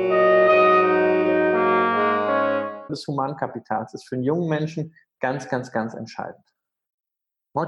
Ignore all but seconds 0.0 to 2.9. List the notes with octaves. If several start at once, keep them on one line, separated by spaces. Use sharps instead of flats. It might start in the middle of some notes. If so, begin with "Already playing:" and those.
Already playing: A#2 F#3
D#5
G#2 F#3 D#5
D#4
G#2 F#3
A#3
G#2 G#3
C#4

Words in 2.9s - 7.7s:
des Humankapitals ist für einen jungen Menschen ganz, ganz, ganz entscheidend. Man